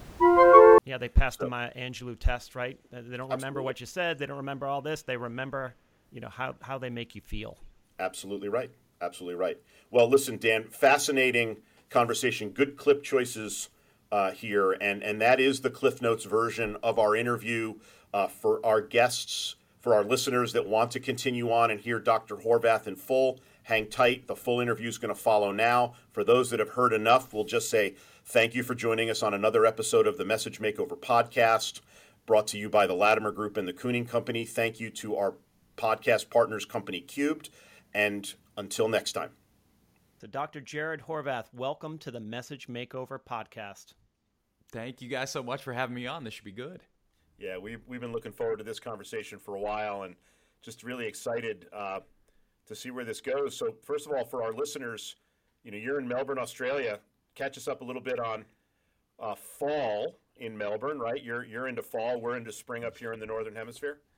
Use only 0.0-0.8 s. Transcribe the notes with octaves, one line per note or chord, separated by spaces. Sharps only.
F4 B5
C5 C6
A4 C#6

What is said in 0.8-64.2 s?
Yeah, they passed so, the Maya Angelou test, right? They don't remember absolutely. what you said. They don't remember all this. They remember, you know, how, how they make you feel. Absolutely right. Absolutely right. Well, listen, Dan, fascinating conversation. Good clip choices uh, here, and and that is the Cliff Notes version of our interview uh, for our guests for our listeners that want to continue on and hear Dr. Horvath in full, hang tight. The full interview is going to follow now. For those that have heard enough, we'll just say thank you for joining us on another episode of the Message Makeover podcast, brought to you by the Latimer Group and the Cooney Company. Thank you to our podcast partners, Company Cubed, and until next time. So, Dr. Jared Horvath, welcome to the Message Makeover podcast. Thank you guys so much for having me on. This should be good. Yeah, we've, we've been looking forward to this conversation for a while and just really excited uh, to see where this goes. So, first of all, for our listeners, you know, you're in Melbourne, Australia. Catch us up a little bit on uh, fall in Melbourne, right? You're you're into fall. We're into spring up here in the northern hemisphere.